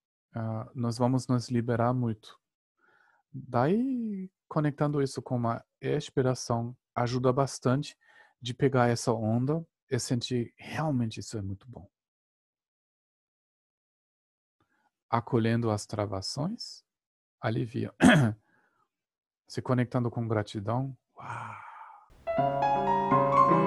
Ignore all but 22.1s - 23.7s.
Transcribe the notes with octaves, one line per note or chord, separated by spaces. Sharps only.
E5
C#3 F5
G#5
G3
A#5
C#3 C6
C#6
C6
E3 G3